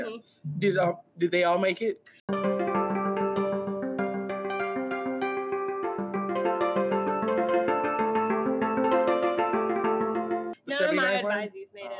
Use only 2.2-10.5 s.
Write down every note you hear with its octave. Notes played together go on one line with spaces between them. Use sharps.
G3 D5
G3 C5
F4
G4
G3 A4
G3
G4
G3
A4
G3
G3 D5
G3
G3
C4
G3 F5
G3
G4 D5
G4
G5
G4 F5
C4
G4 F5
C4
G4 G5
G4
G4
G4
F4 A4
G3
G3 G4
F4
C5
F4 A4
F4 D5
G3 C5
G3 A4
D4 A4
A3
C5
F4
C5
F4
D4 A4
D4 A4
A3 A4
A3 A4
A3 G4
C4
A3 A4
C4
A4
F4 C5
F4 D5
F4 D5
F4 A4
A3 G4
F4
G4
A3 A4
A3
F4
F4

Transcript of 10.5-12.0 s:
The None of my 79 one? advisees made it.